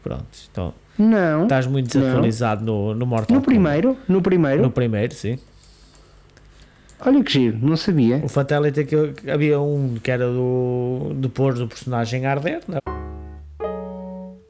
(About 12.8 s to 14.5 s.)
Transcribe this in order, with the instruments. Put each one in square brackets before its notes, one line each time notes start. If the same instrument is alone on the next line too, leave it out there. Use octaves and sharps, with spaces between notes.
[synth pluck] D2 [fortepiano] G#2 F#4 C6
[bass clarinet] F#3 [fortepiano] G#4 D#5 [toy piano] A4